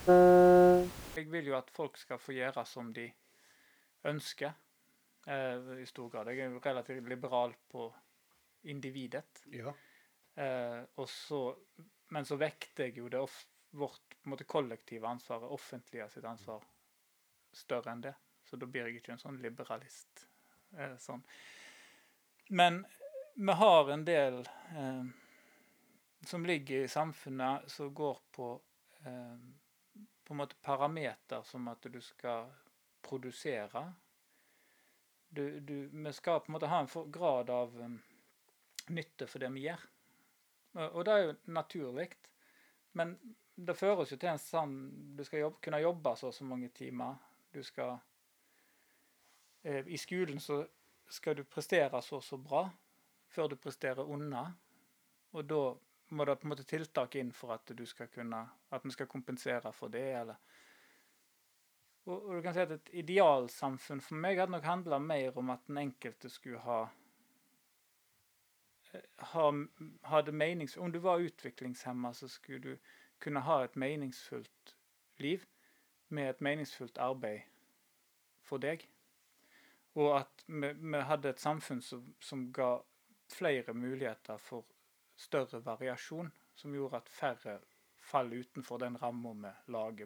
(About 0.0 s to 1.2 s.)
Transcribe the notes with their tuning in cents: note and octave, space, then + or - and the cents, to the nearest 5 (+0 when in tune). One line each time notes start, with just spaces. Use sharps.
F3 +45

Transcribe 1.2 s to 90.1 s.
jeg vil jo at folk skal få gjøre som de ønsker. Eh, I stor grad. Jeg er jo relativt liberal på individet. ja. Eh, så, men så vekter jeg jo det off, vårt måte, kollektive ansvaret, offentlige sitt ansvar, større enn det. Så da blir jeg ikke en sånn liberalist eh, sånn. Men vi har en del eh, som ligger i samfunnet som går på eh, på en måte parameter som at du skal produsere. Du, du, vi skal på en måte ha en grad av um, nytte for det vi gjør. Og, det er jo naturlig. Men det føres jo til en sånn Du skal jobbe, kunne jobbe så og så mange timer. Du skal eh, I skolen så skal du prestere så og så bra før du presterer unna. Og da må det på en måte tiltak inn for at du skal kunne, at vi skal kompensere for det, eller og, og, du kan si at Et idealsamfunn for meg hadde nok handla mer om at den enkelte skulle ha hadde menings, Om du var utviklingshemma, så skulle du kunne ha et meningsfullt liv med et meningsfullt arbeid for deg. Og at vi, vi hadde et samfunn som, som ga flere muligheter for større variasjon, som gjorde at færre faller utenfor den ramma vi lager,